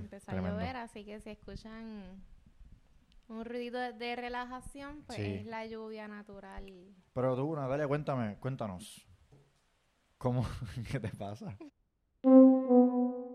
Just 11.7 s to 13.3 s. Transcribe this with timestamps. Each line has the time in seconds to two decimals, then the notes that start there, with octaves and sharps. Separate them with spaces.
12.25 C4
12.68 B3